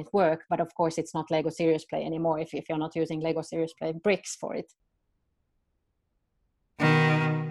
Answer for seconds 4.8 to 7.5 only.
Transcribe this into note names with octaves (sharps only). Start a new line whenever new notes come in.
B2 D#3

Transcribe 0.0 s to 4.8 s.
it work but of course it's not lego serious play anymore if, if you're not using lego serious play bricks for it.